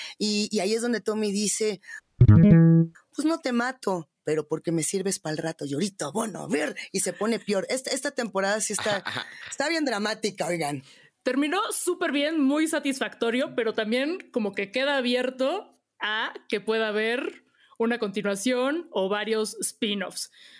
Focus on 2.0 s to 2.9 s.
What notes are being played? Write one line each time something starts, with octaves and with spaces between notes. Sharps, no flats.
B2
G#2
E3
G#3
E3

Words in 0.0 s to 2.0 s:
y, y ahí es donde Tommy dice,